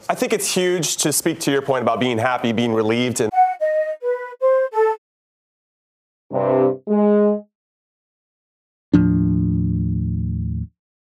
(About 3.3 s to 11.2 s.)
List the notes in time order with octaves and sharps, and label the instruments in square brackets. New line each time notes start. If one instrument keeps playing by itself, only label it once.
[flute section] F#5
D#5
B4
C5
A4
[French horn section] G2 C3
G#3
[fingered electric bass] D#2 A2 F3 D4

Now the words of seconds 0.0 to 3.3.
I think it's huge to speak to your point about being happy, being relieved in